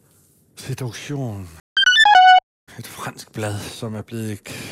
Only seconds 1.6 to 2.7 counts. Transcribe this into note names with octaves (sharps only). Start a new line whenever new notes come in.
G6
F#6
A6
G#5
F#5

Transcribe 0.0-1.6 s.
Seduktion.